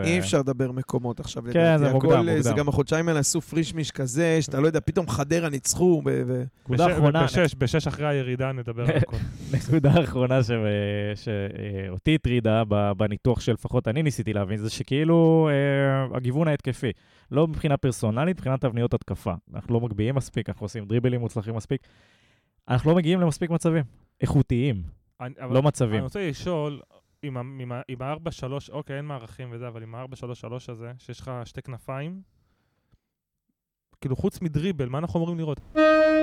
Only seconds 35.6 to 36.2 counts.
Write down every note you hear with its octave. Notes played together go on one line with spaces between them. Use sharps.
D#4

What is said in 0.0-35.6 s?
אי אפשר לדבר מקומות עכשיו, כן, לדעתי. זה הכל, מוקדם, אה, זה מוקדם. גם החודשיים האלה עשו פרישמיש כזה, שאתה לא יודע, פתאום חדרה ניצחו, ו- ו- נקודה אחרונה, בשש, בשש אחרי הירידה נדבר על הכל. נקודה אחרונה שאותי הטרידה ב- בניתוח שלפחות אני ניסיתי להבין, זה שכאילו אה, הגיוון ההתקפי, לא מבחינה פרסונלית, מבחינת תבניות התקפה. אנחנו לא מגביהים מספיק, אנחנו עושים דריבלים מוצלחים מספיק. אנחנו לא מגיעים למספיק מצבים איכותיים, אני- אבל לא אני מצבים. רוצה לשאול, עם ה- עם ה- עם ה-4-3, אוקיי, אין מערכים וזה, אבל עם ה-4-3-3 הזה, שיש לך שתי כנפיים, כאילו חוץ מדריבל, מה אנחנו אמורים לראות?